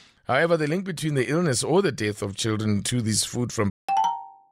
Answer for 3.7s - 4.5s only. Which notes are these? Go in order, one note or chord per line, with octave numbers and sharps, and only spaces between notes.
G5
A5
A#5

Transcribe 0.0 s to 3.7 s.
However, the link between the illness or the death of children to this food from